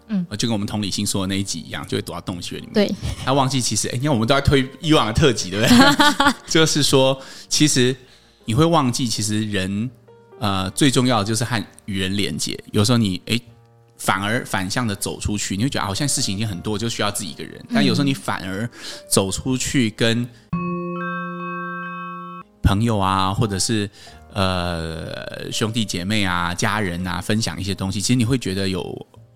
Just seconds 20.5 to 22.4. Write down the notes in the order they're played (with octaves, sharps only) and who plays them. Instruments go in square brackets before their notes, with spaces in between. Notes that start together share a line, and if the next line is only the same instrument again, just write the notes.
[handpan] F3 [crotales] C#6
[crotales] E6 G6
C#6
E6 G6